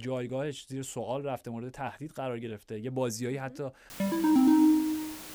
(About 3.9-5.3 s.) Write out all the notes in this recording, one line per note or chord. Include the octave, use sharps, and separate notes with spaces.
G3
E4
D#4
C4
D#4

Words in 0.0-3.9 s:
جایگاهش زیر سوال رفته مورد تهدید قرار گرفته. یه بازیایی حتی